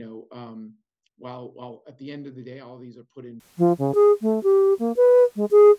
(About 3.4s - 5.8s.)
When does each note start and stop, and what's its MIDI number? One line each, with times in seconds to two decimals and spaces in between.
3.58 3.73 53
3.78 3.94 49
3.94 4.12 68
4.22 4.42 57
4.43 4.74 67
4.79 4.92 58
4.97 5.24 71
5.36 5.45 56
5.51 5.71 68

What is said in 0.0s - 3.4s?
know, um, while while at the end of the day, all these are put in